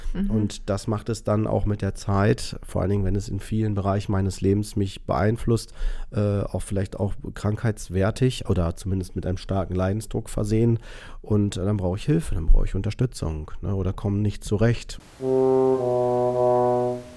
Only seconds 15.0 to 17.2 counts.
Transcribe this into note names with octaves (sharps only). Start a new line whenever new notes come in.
C3
B2
B2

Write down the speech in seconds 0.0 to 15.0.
Mhm. Und das macht es dann auch mit der Zeit, vor allen Dingen, wenn es in vielen Bereichen meines Lebens mich beeinflusst, äh, auch vielleicht auch krankheitswertig oder zumindest mit einem starken Leidensdruck versehen. Und dann brauche ich Hilfe, dann brauche ich Unterstützung ne, oder komme nicht zurecht.